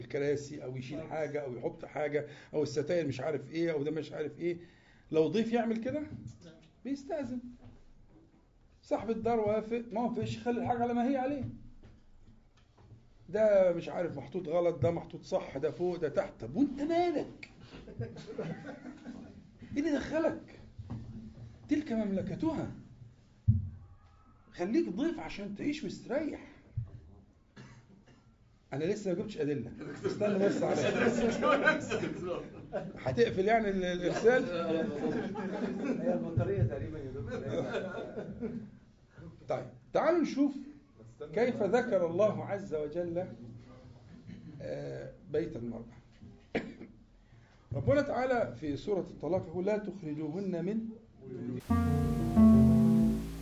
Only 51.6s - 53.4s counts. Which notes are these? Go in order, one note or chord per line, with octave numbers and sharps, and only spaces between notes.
F2 A#3
D3
A1
A2
E2 A3
C3
E3
E3
A1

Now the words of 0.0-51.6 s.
الكراسي أو يشيل حاجة أو يحط حاجة أو الستاير مش عارف إيه أو ده مش عارف إيه. لو ضيف يعمل كده؟ بيستأذن. صاحب الدار وافق. ما وافقش خلي الحاجة على ما هي عليه. ده مش عارف محطوط غلط ده محطوط صح ده فوق ده تحت. طب وأنت مالك؟ إيه اللي دخلك؟ تلك مملكتها. خليك ضيف عشان تعيش مستريح. أنا لسه ما جبتش أدلة. استنى بس عليا هتقفل يعني ال- الإرسال؟ هي البطارية تقريبا يا دكتور. طيب تعالوا نشوف كيف ذكر الله عز وجل آه، بيت المرأة. ربنا تعالى في سورة الطلاق يقول لا تخرجوهن من